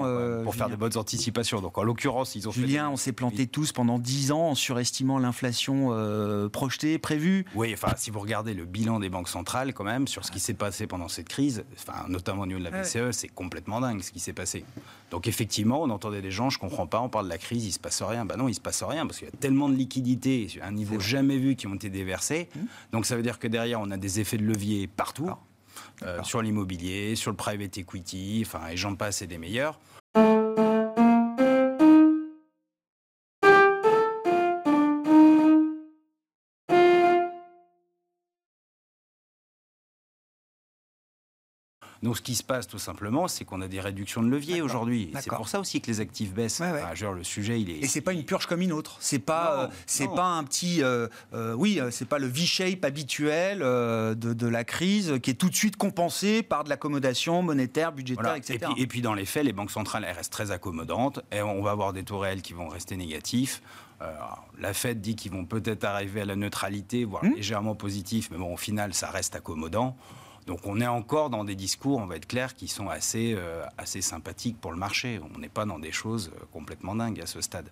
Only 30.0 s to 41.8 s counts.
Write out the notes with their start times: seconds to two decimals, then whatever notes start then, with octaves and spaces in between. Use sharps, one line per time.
30.16 A3
30.57 A3
30.97 A#3
31.39 C4
31.80 D#4
33.43 G4
33.84 A4
34.26 F4
34.66 D4
35.07 D#4
36.71 F4